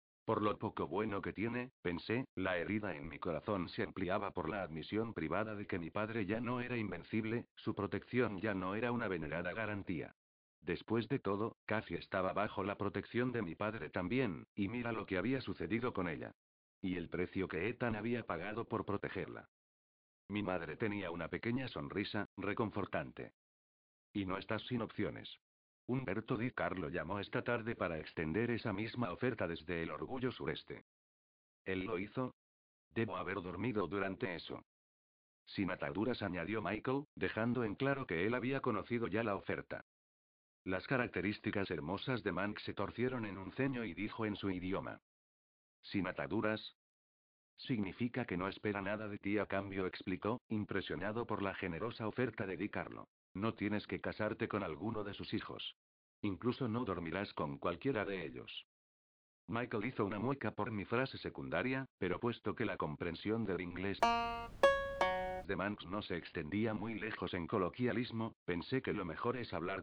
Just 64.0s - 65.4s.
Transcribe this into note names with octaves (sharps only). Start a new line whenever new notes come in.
A#3
C#5
F#3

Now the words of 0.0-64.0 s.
Por lo poco bueno que tiene, pensé, la herida en mi corazón se ampliaba por la admisión privada de que mi padre ya no era invencible, su protección ya no era una venerada garantía. Después de todo, Cathy estaba bajo la protección de mi padre también, y mira lo que había sucedido con ella. Y el precio que Ethan había pagado por protegerla. Mi madre tenía una pequeña sonrisa, reconfortante. Y no estás sin opciones. Humberto Di Carlo llamó esta tarde para extender esa misma oferta desde el Orgullo Sureste. ¿Él lo hizo? Debo haber dormido durante eso. Sin ataduras, añadió Michael, dejando en claro que él había conocido ya la oferta. Las características hermosas de Mank se torcieron en un ceño y dijo en su idioma. Sin ataduras, Significa que no espera nada de ti a cambio, explicó, impresionado por la generosa oferta de Di Carlo. No tienes que casarte con alguno de sus hijos. Incluso no dormirás con cualquiera de ellos. Michael hizo una mueca por mi frase secundaria, pero puesto que la comprensión del inglés